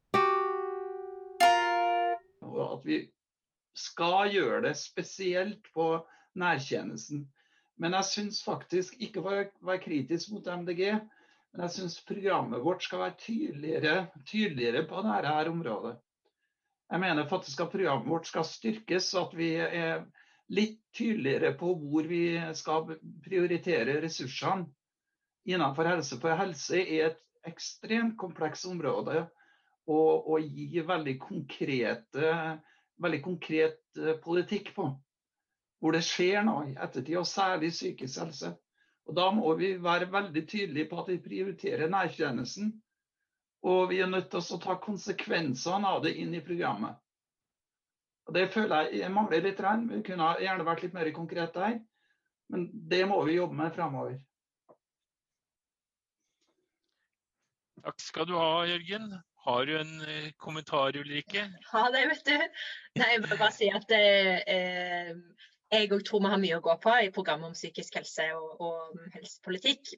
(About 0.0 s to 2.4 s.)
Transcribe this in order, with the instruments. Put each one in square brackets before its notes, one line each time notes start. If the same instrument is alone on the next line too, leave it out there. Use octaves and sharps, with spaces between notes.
[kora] F#4 G4
[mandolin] F4 A#4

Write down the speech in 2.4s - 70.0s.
Og at vi skal gjøre det spesielt på nærtjenesten. Men jeg syns faktisk, ikke for å være kritisk mot MDG, men jeg syns programmet vårt skal være tydeligere, tydeligere på dette her området. Jeg mener faktisk at programmet vårt skal styrkes, så at vi er litt tydeligere på hvor vi skal prioritere ressursene innenfor helse. For helse er et ekstremt komplekst område og, og gi veldig, konkrete, veldig konkret eh, politikk på. Hvor det skjer noe i ettertid, og særlig psykisk helse. Og Da må vi være veldig tydelige på at vi prioriterer nærtjenesten. Og vi er nødt til å ta konsekvensene av det inn i programmet. Og Det føler jeg mangler litt. Vi kunne gjerne vært litt mer konkret der. Men det må vi jobbe med framover. Takk skal du ha, Jørgen. Har du en eh, kommentar, Ulrikke? Ja, det vet du. Nei, jeg vil bare si at eh, jeg tror vi har mye å gå på i programmet om psykisk helse og, og helsepolitikk.